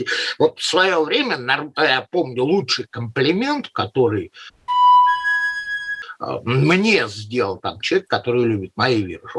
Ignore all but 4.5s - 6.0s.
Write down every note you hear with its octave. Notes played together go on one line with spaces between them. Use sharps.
B5
G#6